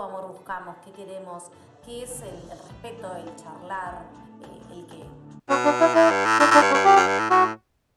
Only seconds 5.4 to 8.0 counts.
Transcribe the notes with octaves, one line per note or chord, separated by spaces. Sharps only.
B2 C#4
D4
E4
A2 E4
G2
A2
A2 D4
A2 D4
G2
C#4
G2
F#2 G4
F#2
G2
A2
A2 F#4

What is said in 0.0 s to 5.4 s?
de amor buscamos, qué queremos, qué es el, respeto, el charlar, eh, el que